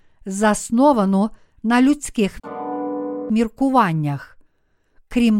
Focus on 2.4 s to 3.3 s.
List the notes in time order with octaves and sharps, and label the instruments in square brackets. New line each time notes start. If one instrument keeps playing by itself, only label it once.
[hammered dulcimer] F#2 D3 G#3 B3 D4